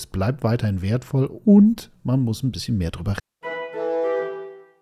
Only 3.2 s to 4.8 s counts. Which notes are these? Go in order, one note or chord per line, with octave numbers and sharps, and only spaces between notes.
E3 B4
E3 A4
G4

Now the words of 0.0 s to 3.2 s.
Es bleibt weiterhin wertvoll und man muss ein bisschen mehr drüber